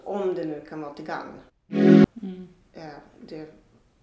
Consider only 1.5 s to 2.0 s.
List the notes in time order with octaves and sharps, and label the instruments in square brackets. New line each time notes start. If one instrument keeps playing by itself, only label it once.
[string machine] E3 G#3 C#4 F#4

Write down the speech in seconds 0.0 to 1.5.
Om det nu kan vara till gagn.